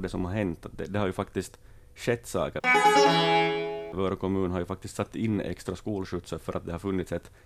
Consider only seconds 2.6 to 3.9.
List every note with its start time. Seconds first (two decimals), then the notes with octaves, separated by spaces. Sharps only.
2.64 B3
2.74 G#4
2.85 G#4
2.95 C#4
3.06 E3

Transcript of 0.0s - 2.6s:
det som har hänt, det, det har ju faktiskt skett saker.